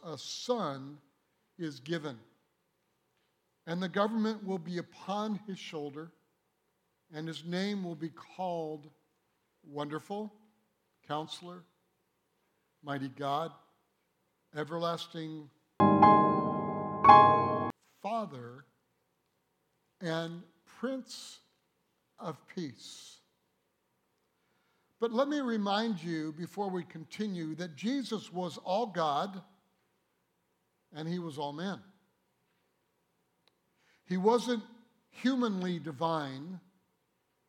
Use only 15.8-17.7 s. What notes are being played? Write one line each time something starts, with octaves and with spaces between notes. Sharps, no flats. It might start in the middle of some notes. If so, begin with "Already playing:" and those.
Already playing: G#2 D#3 G3 G#5 C6
G#5 C6
C#6
G#5 C6